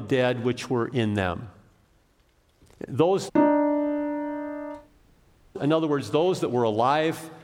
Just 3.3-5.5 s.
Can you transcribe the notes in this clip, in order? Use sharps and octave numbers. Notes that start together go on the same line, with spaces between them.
D4 D#4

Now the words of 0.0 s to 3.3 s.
dead which were in them. Those,